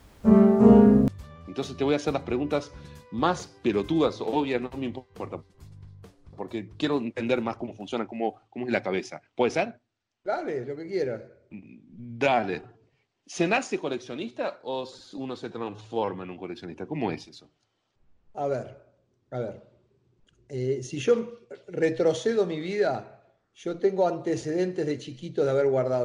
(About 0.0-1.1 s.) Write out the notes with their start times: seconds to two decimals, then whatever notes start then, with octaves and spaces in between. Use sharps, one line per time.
0.24 G3 A3
0.60 C#2 C3 G#3 A#3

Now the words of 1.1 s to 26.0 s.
Entonces te voy a hacer las preguntas más pelotudas, obvias, no me importa. Porque quiero entender más cómo funciona, cómo, cómo es la cabeza. ¿Puede ser? Dale, lo que quieras. Dale. ¿Se nace coleccionista o uno se transforma en un coleccionista? ¿Cómo es eso? A ver, a ver. Eh, si yo retrocedo mi vida yo tengo antecedentes de chiquito de haber guardado.